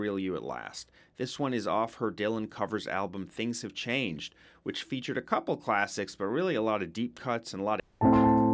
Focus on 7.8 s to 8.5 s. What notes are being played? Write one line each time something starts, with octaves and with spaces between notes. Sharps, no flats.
A2 A3 C4 A5
C6
A5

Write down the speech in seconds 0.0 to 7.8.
Real You at Last. This one is off her Dylan covers album Things Have Changed, which featured a couple classics, but really a lot of deep cuts and a lot